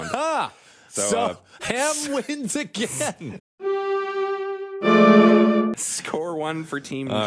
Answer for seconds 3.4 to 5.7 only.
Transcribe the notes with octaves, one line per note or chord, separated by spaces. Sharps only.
G4
F3 G#3 A3 D5